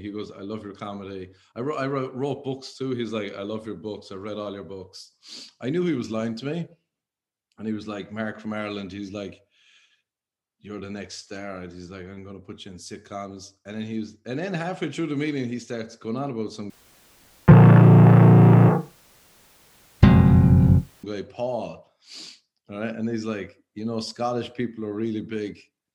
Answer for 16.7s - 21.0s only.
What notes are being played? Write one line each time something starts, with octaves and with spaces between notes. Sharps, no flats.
A#2 D3 F3
F#1 F2 B2 G#3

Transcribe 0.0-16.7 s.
He goes, "I love your comedy." I wrote, I wrote, wrote books too. He's like, "I love your books. I read all your books." I knew he was lying to me, and he was like, "Mark from Ireland." He's like, "You're the next star." And he's like, "I'm going to put you in sitcoms." And then he was, and then halfway through the meeting, he starts going on about some